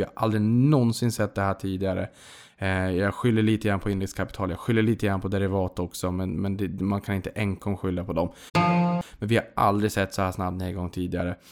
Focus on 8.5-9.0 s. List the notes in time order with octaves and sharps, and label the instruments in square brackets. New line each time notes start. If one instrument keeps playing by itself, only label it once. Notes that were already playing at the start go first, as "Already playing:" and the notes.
[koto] F3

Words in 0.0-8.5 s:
Vi har aldrig någonsin sett det här tidigare. Eh, jag skyller lite grann på indexkapital, jag skyller lite grann på derivat också, men, men det, man kan inte enkom skylla på dem.